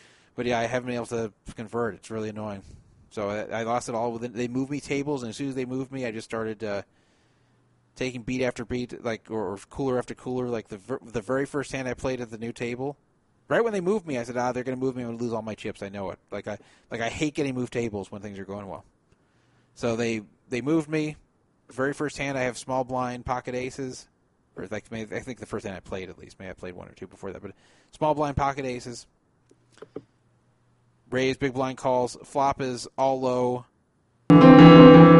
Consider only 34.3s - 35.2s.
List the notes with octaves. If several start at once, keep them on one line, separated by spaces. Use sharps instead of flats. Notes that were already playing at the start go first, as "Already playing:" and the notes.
Already playing: D3 E3
C4
E3
C4
E3